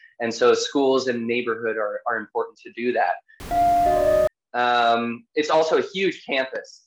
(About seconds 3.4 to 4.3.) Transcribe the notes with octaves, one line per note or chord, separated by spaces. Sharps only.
D4 F5
D4
F#4 D#5
D5
F#4 D#5